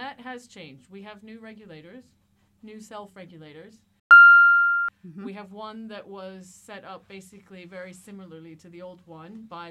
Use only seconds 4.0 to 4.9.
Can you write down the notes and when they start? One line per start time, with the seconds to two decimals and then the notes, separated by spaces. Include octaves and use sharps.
4.11 F6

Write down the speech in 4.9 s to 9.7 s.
Mhm. We have one that was set up basically very similarly to the old one by